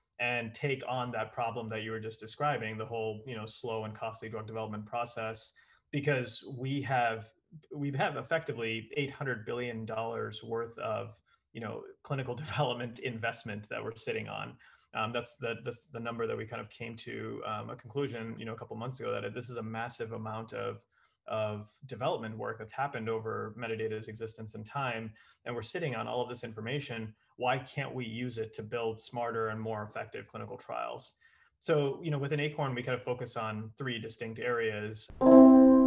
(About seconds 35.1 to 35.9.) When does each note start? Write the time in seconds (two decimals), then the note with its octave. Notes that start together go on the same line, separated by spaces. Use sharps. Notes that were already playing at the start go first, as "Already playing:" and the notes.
35.21 C4
35.26 E4
35.31 C4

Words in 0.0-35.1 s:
and take on that problem that you were just describing the whole you know slow and costly drug development process because we have we have effectively 800 billion dollars worth of you know clinical development investment that we're sitting on um, that's the that's the number that we kind of came to um, a conclusion, you know, a couple months ago that this is a massive amount of of development work that's happened over Medidata's existence and time, and we're sitting on all of this information. Why can't we use it to build smarter and more effective clinical trials? So, you know, within Acorn, we kind of focus on three distinct areas.